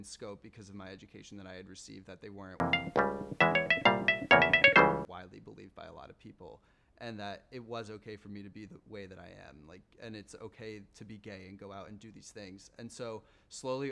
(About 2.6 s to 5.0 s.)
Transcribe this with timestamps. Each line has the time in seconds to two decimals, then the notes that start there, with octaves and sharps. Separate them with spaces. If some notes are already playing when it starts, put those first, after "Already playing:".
Already playing: F2 C3 E3 A#3
2.73 F5
2.96 C#2 C#3 G3
3.40 E2 E3 G#3 E5
3.55 C#5
3.70 E5
3.85 C2 A#2 G3 F5
4.08 E5
4.31 E2 C#3 F3 A#3 C#5
4.42 E5
4.53 E5
4.64 C#5
4.76 C#2 C#3 E3 G3 C5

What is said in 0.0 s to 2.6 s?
scope because of my education that I had received that they weren't